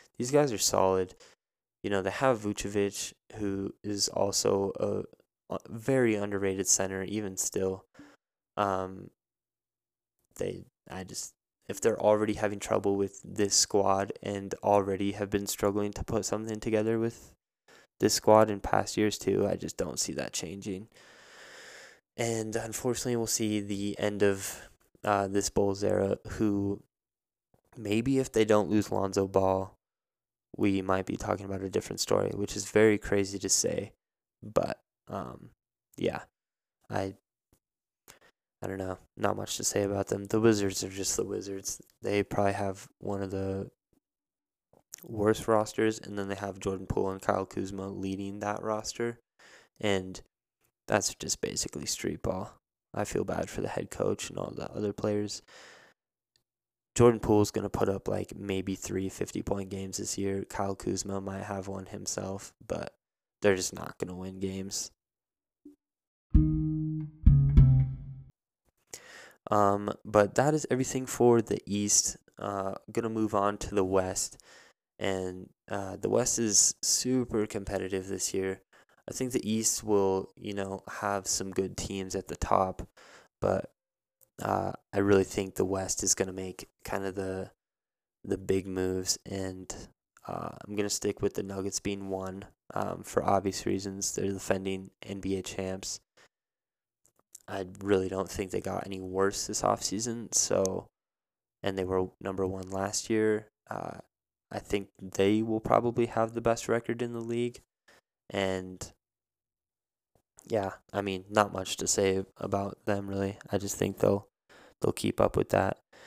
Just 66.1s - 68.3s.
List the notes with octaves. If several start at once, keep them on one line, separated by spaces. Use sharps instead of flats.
D#3
C#3
C3